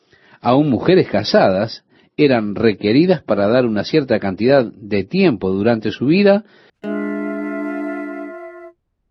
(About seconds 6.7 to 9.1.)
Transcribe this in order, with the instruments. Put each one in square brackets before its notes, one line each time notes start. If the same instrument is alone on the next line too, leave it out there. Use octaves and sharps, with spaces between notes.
[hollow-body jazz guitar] G#3 [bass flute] D4 [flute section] F4 E5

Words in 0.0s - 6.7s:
Aún mujeres casadas eran requeridas para dar una cierta cantidad de tiempo durante su vida